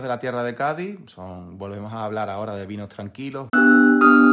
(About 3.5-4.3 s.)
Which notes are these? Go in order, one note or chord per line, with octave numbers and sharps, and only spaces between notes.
B3 D4 G4 E6 F#6
B3 D4 G4 D#6 F6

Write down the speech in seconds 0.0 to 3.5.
de la tierra de Cádiz, son, volvemos a hablar ahora de vinos tranquilos,